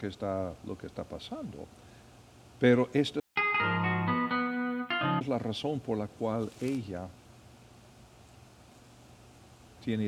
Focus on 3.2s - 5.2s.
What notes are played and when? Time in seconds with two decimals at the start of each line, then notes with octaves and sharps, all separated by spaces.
3.37 G#4
3.54 G#4
3.60 G#2 F3 A#4
3.84 F#4
4.08 B3
4.31 B3
4.90 F4
5.01 C#3 F3 D#4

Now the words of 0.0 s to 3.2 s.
que está, lo que está pasando. Pero esta